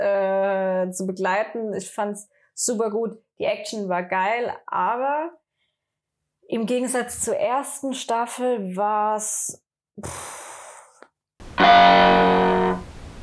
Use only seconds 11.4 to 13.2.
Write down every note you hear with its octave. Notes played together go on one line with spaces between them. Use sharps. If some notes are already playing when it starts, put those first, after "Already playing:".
F#2 F5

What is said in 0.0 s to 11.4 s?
äh, zu begleiten. Ich fand's super gut. Die Action war geil, aber im Gegensatz zur ersten Staffel war's pff,